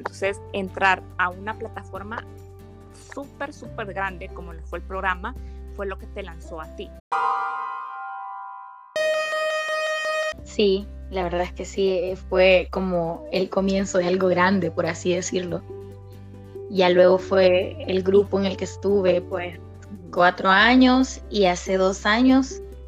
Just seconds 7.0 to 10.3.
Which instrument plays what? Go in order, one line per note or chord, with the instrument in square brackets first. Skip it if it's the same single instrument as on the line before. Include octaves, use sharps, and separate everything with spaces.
[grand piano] G5 B5 C6 D6 D#6 F6
[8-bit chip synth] D#5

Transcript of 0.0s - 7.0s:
Entonces entrar a una plataforma súper, súper grande como fue el programa fue lo que te lanzó a ti.